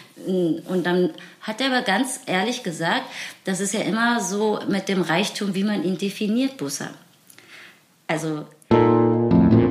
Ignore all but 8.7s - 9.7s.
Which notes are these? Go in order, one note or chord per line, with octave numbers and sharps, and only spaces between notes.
A#2 D#4 F4 A4
D1 F2 A2
A#1 F2 A#2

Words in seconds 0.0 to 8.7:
Und dann hat er aber ganz ehrlich gesagt, das ist ja immer so mit dem Reichtum, wie man ihn definiert, Busser. Also,